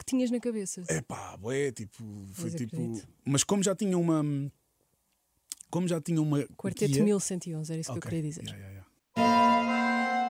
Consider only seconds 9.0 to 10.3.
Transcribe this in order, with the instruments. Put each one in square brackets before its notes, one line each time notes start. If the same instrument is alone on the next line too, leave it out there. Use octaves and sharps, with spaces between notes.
[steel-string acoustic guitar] A#3 A4 D#5 [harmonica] C5 B5 [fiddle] F5
[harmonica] C4 C5 [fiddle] F#5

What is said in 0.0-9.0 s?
tinhas na cabeça? É pá, bué, tipo, foi Pois tipo. acredito. Mas como já tinha uma. Como já tinha uma. Quarteto guia- 1111, era isso que eu queria dizer. yeah, yeah, yeah.